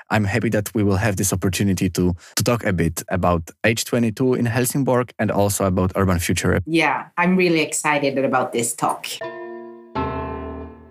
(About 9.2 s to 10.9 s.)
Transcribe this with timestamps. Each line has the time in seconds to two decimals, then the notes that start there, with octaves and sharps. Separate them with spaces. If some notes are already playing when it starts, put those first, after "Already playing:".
9.21 A#3 F4 E5 B5
9.95 D#1 C3 E3 A3 G4 A5 E6